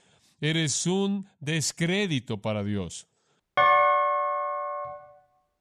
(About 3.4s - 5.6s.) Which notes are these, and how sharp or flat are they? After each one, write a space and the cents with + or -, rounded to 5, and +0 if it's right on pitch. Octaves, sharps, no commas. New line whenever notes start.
D5 -10 F#5 +0 C#6 -40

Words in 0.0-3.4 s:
Eres un descrédito para Dios.